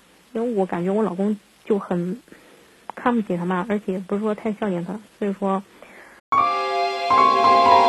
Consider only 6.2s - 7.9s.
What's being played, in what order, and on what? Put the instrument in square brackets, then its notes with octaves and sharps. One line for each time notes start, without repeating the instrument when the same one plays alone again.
[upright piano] C#6
[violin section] G4 C5 F5 G#5 [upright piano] D6
[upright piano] C6
C#6
C6
B5
A#5